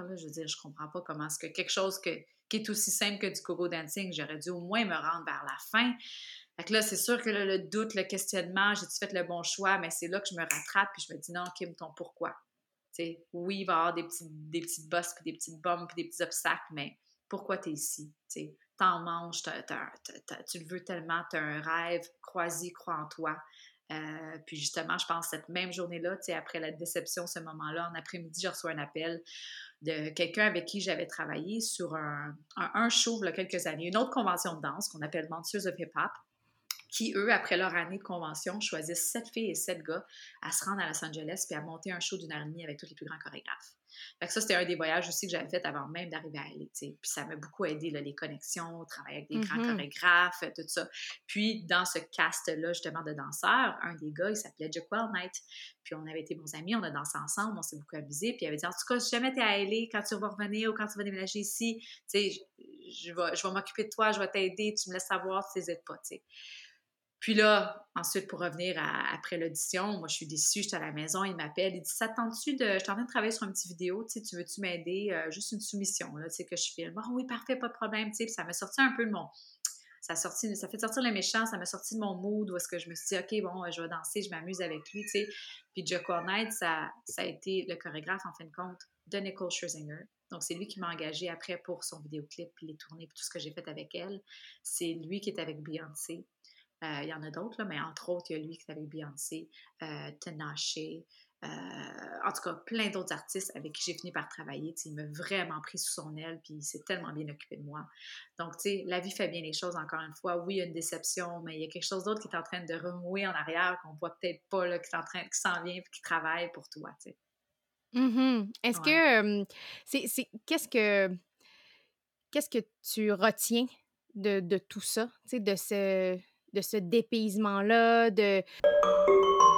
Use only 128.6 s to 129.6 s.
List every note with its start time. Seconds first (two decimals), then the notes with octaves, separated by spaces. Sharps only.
128.64 D5
128.83 D6
129.08 G4
129.23 C#6
129.40 C6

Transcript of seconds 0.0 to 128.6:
Là? Je veux dire, je comprends pas comment est-ce que quelque chose que, qui est aussi simple que du coco dancing, j'aurais dû au moins me rendre vers la fin. Fait que là, c'est sûr que le doute, le questionnement, j'ai-tu fait le bon choix? Mais c'est là que je me rattrape puis je me dis non, Kim, ton pourquoi? oui, il va y avoir des, petits, des petites bosses, puis des petites bombes, puis des petits obstacles, mais pourquoi tu es ici? sais, t'en manges, tu le veux tellement, tu as un rêve, crois-y, crois en toi. Euh, puis justement, je pense cette même journée-là, après la déception, ce moment-là, en après-midi, je reçois un appel de quelqu'un avec qui j'avais travaillé sur un, un, show il y a quelques années, une autre convention de danse qu'on appelle Monsters of Hip Hop qui, eux, après leur année de convention, choisissent sept filles et sept gars à se rendre à Los Angeles puis à monter un show d'une heure avec tous les plus grands chorégraphes. Fait que ça, c'était un des voyages aussi que j'avais fait avant même d'arriver à LA, Puis ça m'a beaucoup aidé, là, les connexions, travailler avec des grands mm-hmm. chorégraphes, tout ça. Puis dans ce cast-là, justement, de danseurs, un des gars, il s'appelait Jaquel Knight. Puis on avait été bons amis, on a dansé ensemble, on s'est beaucoup amusé. Puis il avait dit, en tout cas, si jamais t'es à LA, quand tu vas revenir ou quand tu vas déménager ici, tu sais, je vais, je vais m'occuper de toi, je vais t'aider, tu me laisses savoir si t'hésites pas, tu sais. Puis là, ensuite, pour revenir après l'audition, moi, je suis déçue, j'étais à la maison, il m'appelle, il dit, ça tente-tu de, je suis en train de travailler sur une petite vidéo, tu tu veux-tu m'aider, euh, juste une soumission, là, tu sais, que je filme. Oh oui, parfait, pas de problème, tu sais, ça m'a sorti un peu de mon, ça sorti, fait sortir le méchant, ça m'a sorti de mon mood où est-ce que je me suis dit, OK, bon, je vais danser, je m'amuse avec lui, tu sais. Puis Joko Knight, ça, ça a été le chorégraphe, en fin de compte, de Nicole Scherzinger. Donc, c'est lui qui m'a engagé après pour son vidéoclip, puis les tournées, puis tout ce que j'ai fait avec elle. C'est lui qui est avec Beyoncé. Euh, il y en a d'autres, mais entre autres, il y a lui qui est avec Beyoncé, euh, Tenache, euh, en tout cas, plein d'autres artistes avec qui j'ai fini par travailler. Il m'a vraiment pris sous son aile, puis il s'est tellement bien occupé de moi. Donc, tu sais, la vie fait bien les choses, encore une fois. Oui, il y a une déception, mais il y a quelque chose d'autre qui est en train de remouer en arrière, qu'on voit peut-être pas, là, qui, est en train, qui s'en vient, puis qui travaille pour toi, tu sais. Mm-hmm. Est-ce que... c'est, qu'est-ce que... Qu'est-ce que tu retiens de, de tout ça, tu sais, de ce de ce dépaysement-là, de,